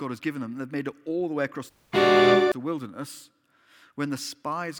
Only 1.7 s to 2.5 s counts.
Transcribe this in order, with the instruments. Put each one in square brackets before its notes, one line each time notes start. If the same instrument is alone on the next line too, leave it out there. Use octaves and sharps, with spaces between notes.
[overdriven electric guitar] G#3 D4 [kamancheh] F#4 [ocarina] G4 [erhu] D5